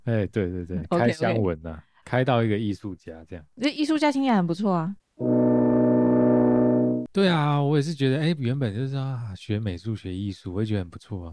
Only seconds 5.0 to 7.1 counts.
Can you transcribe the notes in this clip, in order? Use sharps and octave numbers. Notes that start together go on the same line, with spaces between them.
B2 F#3 D4 D#4 A4